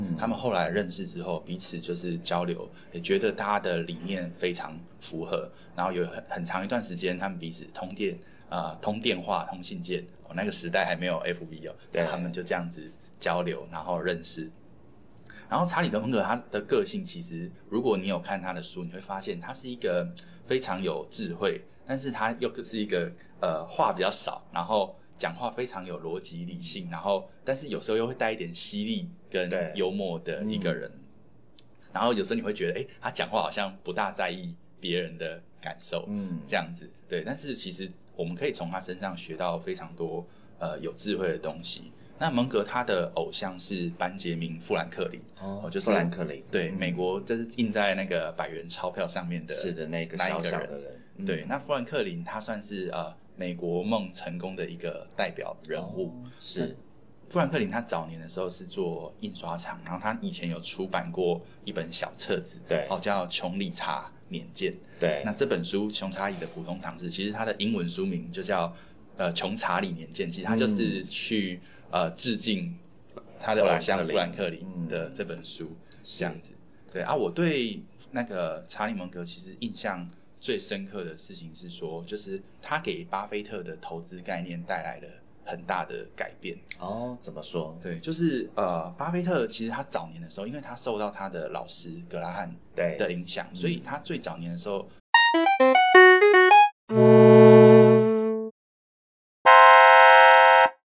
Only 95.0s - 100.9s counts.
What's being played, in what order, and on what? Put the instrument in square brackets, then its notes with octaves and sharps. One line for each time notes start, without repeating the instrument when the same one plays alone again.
[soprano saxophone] A#5
E4
G5
C4
F#5
F#4
G#4
F#4
G#5
[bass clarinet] B2 [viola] A3
[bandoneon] C5 E5 F#5 G#5 A#5 C6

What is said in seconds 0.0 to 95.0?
他们后来认识之后，彼此就是交流，也觉得他的理念非常符合。然后有很很长一段时间，他们彼此通电啊，通电话、通信件。哦，那个时代还没有 FB 哦，对，他们就这样子 交流，然后认识。然后查理·德蒙格他的个性，其实如果你有看他的书，你会发现他是一个非常有智慧，但是他又是一个呃话比较少，然后讲话非常有逻辑理性，然后但是有时候又会带一点犀利跟幽默的一个人。然后有时候你会觉得，哎，他讲话好像不大在意别人的感受，嗯，这样子对。但是其实我们可以从他身上学到非常多呃有智慧的东西。那蒙格他的偶像是班杰明·富兰克林，哦，就是富兰克林，对，美国就是印在那个百元钞票上面的，是的那个小小的人，对，那富兰克林他算是呃美国梦成功的一个代表人物，是。富兰克林他早年的时候是做印刷厂，然后他以前有出版过一本小册子，对，哦叫《穷理查年鉴》，对，那这本书《穷查理的普通常识》，其实它的英文书名就叫。呃，穷查理年鉴，其实他就是去呃致敬他的偶像富兰克林的这本书，这样子。对啊，我对那个查理蒙格其实印象最深刻的事情是说，就是他给巴菲特的投资概念带来了很大的改变。哦，怎么说？对，就是呃，巴菲特其实他早年的时候，因为他受到他的老师格拉汉对的影响，所以他最早年的时候。